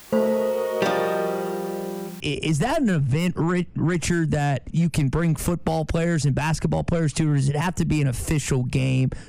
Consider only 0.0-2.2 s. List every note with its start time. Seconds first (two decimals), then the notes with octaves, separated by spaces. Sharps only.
0.13 A3 F#4 A#4 C5 D#5
0.82 F3 G3